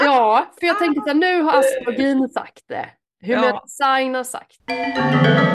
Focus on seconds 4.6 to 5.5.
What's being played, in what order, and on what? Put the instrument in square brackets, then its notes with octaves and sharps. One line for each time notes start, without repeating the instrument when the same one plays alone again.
[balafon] C4 B4 F5
C#4
D3 A#3 B3 G4 C5
D3 E3 F3 C4 G#4 G#5
G3 A4 B4 E5
D#3 F3 F#3 C#4 B4 C#5